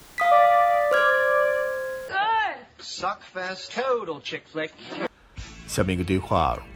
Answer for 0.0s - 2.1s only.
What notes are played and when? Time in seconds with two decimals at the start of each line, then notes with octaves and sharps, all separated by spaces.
0.18 F5 D#6 B6
0.31 D5
0.91 C5 F6 G#6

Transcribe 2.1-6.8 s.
good. Suckfest. Total chick flick. 下面一个对话